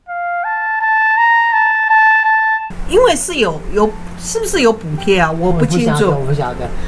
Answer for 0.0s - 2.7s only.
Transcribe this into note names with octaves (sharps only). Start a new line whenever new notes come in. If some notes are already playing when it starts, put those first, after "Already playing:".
F5
A5
A5
A#5
A5
A5
A5